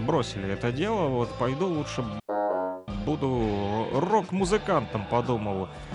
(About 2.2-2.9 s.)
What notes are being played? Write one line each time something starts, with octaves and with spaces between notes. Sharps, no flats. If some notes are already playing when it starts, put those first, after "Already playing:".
G#2
F#2